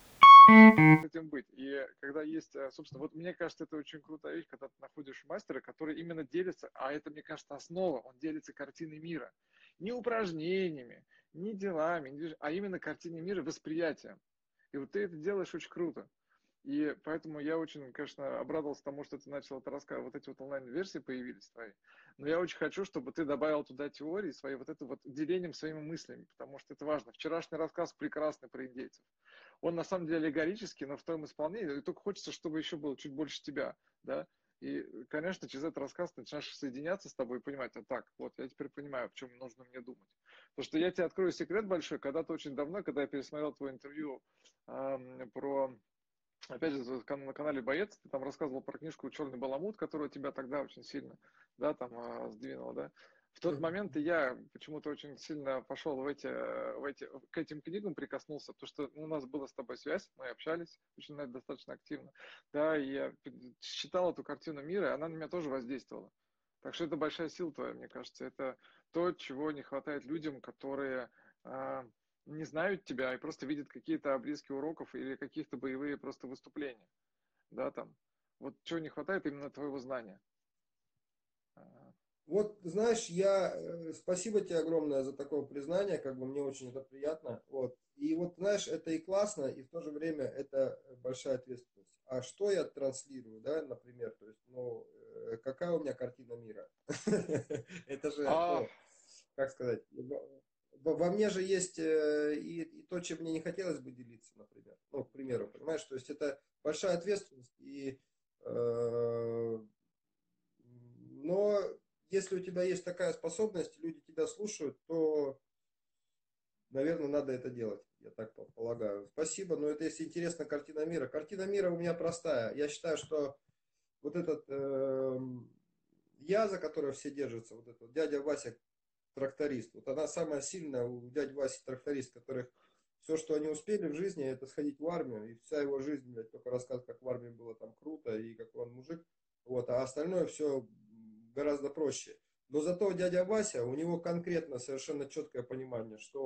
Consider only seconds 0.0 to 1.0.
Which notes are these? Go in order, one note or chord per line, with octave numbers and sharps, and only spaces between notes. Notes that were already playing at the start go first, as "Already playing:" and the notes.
C#6
A3
D#3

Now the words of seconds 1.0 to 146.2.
этим быть. И когда есть, собственно, вот мне кажется, это очень крутая вещь, когда ты находишь мастера, который именно делится, а это, мне кажется, основа, он делится картиной мира не упражнениями, не делами, а именно картине мира, восприятием. И вот ты это делаешь очень круто. И поэтому я очень, конечно, обрадовался тому, что ты начал это рассказывать, вот эти вот онлайн-версии появились твои. Но я очень хочу, чтобы ты добавил туда теории свои, вот это вот делением своими мыслями, потому что это важно. Вчерашний рассказ прекрасный про индейцев. Он на самом деле аллегорический, но в твоем исполнении, и только хочется, чтобы еще было чуть больше тебя, да, и, конечно, через этот рассказ ты начинаешь соединяться с тобой и понимать, а так, вот, я теперь понимаю, в чем нужно мне думать. Потому что я тебе открою секрет большой, когда-то очень давно, когда я пересмотрел твое интервью э, про опять же, на канале Боец, ты там рассказывал про книжку «Черный баламут», которая тебя тогда очень сильно, да, там, а, сдвинула, да. В тот момент я почему-то очень сильно пошел в эти, в эти, к этим книгам прикоснулся, потому что у нас была с тобой связь, мы общались очень достаточно активно. Да, и я читал эту картину мира, и она на меня тоже воздействовала. Так что это большая сила твоя, мне кажется. Это то, чего не хватает людям, которые э, не знают тебя и просто видят какие-то обрезки уроков или каких-то боевые просто выступления. Да, там. Вот чего не хватает именно твоего знания. Вот, знаешь, я, э, спасибо тебе огромное за такое признание, как бы мне очень это приятно. Вот. И вот, знаешь, это и классно, и в то же время это большая ответственность. А что я транслирую, да, например, то есть, ну, э, какая у меня картина мира? Это же, а. ну, как сказать, во мне же есть э, и, то, чем мне не хотелось бы делиться, например. Ну, к примеру, понимаешь, то есть это большая ответственность. И, но если у тебя есть такая способность, люди тебя слушают, то наверное, надо это делать, я так полагаю. Спасибо, но это если интересно картина мира. Картина мира у меня простая. Я считаю, что вот этот э, я, за которого все держатся, вот этот дядя Вася тракторист, вот она самая сильная у дяди Васи тракторист, которых все, что они успели в жизни, это сходить в армию, и вся его жизнь, блядь, только рассказ, как в армии было там круто, и какой он мужик, вот, а остальное все гораздо проще. Но зато дядя Вася, у него конкретно совершенно четкое понимание, что